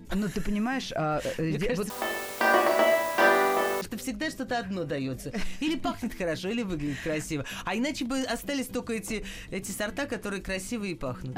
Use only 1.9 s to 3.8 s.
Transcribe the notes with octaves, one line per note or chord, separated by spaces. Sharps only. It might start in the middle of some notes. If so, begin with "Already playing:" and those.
Already playing: G3 B3
A4
E3 B3 D4 G4
F#4
E4
E4
E3 G3 B3 D4 G4
A4